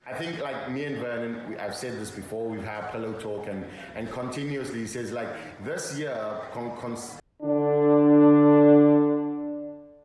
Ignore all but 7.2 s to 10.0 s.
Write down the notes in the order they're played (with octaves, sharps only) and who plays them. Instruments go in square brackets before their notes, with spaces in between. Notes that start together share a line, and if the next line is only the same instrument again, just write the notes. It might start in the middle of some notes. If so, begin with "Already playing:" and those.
[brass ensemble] D3 D4